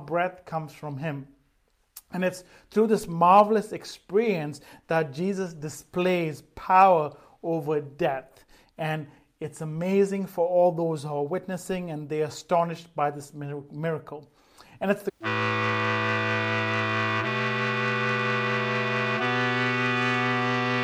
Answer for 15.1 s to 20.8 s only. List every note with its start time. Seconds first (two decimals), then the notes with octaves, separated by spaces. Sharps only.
15.22 A2 A3 G4 B4
17.21 B2 A3 G4 B4
19.19 B2 B3 G4 B4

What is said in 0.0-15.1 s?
breath comes from Him. And it's through this marvelous experience that Jesus displays power over death. And it's amazing for all those who are witnessing and they're astonished by this miracle. And it's the